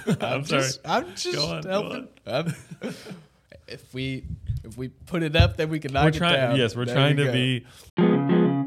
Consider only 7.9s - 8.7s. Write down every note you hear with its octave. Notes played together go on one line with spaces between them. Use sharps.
F3 G#3 B3
C#3
F3 G#3 B3
C#3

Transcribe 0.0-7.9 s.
I'm, sorry. just, I'm just Go on, go helping. I'm- if we if we put it up, then we can knock we're it down. Yes, we're There trying to go. be.